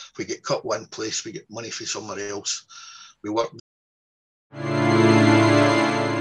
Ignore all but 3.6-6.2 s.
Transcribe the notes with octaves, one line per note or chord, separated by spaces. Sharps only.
A2 C#3 D4 E4 F4 C7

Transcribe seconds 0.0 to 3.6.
If we get cut one place, we get money for somewhere else. We worked